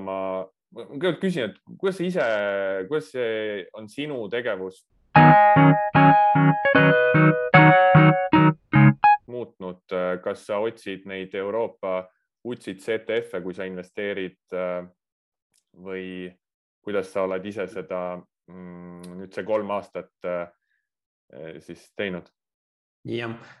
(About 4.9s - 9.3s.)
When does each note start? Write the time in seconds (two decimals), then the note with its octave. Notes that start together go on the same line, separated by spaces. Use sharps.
5.16 D#3 F#3 B3 D#4 D#5 G#5
5.56 D#3 F#3 C#4
5.95 D#3 F#3 C#4 D#5 G#5
6.35 D#3 F#3 C#4
6.65 C#5
6.75 D#3 F#3 C#4 B4 D#5
7.14 D#3 F#3 D#4
7.54 D#3 F#3 D#4 C#5 F#5
7.95 D#3 F#3 D#4
8.33 D#3 F#3 D#4
8.73 C#3 G#3 D#4
9.04 G#5